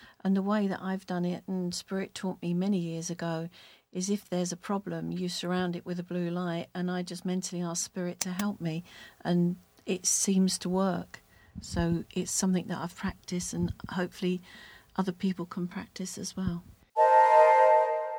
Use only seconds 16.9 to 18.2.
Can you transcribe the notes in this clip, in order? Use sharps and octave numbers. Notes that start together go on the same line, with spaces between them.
A#4 C5 D#5 A5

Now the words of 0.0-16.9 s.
And the way that I've done it, and Spirit taught me many years ago, is if there's a problem, you surround it with a blue light, and I just mentally ask Spirit to help me, and it seems to work. So it's something that I've practiced, and hopefully other people can practice as well.